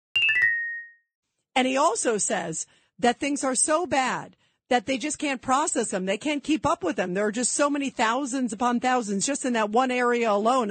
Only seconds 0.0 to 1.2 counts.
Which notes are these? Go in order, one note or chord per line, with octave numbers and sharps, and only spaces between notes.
F7
E7
A6
B6
A#6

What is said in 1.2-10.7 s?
And he also says that things are so bad that they just can't process them. They can't keep up with them. There are just so many thousands upon thousands just in that one area alone.